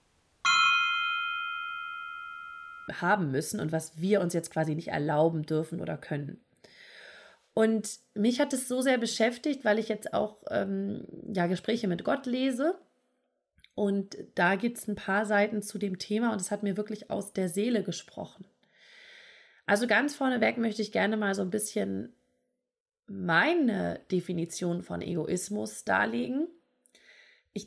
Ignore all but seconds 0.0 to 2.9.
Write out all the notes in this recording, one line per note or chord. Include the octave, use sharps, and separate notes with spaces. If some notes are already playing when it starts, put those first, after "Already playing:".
C#6 E6 F6 C7 D#7 G7